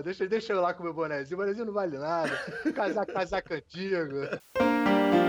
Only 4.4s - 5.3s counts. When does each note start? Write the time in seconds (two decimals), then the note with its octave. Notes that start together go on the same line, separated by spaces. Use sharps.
4.56 C5
4.60 A#3 D4 A#4
4.86 G3 G4
5.12 F3 F4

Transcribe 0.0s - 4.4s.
Deixa, deixa eu lá com o meu bonézinho. O bonézinho não vale nada. Casaco, casaco antigo.